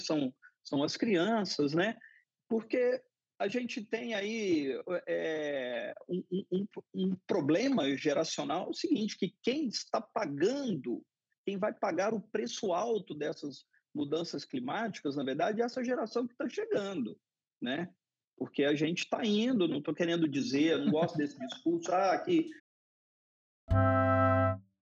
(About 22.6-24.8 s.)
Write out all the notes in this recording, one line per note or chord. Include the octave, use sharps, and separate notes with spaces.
G2 C4 E5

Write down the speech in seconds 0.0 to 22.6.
São, são as crianças, né? Porque a gente tem aí é, um, um, um, problema geracional o seguinte, que quem está pagando, quem vai pagar o preço alto dessas mudanças climáticas, na verdade, é essa geração que está chegando, né? Porque a gente está indo, não estou querendo dizer, não gosto desse discurso, ah, que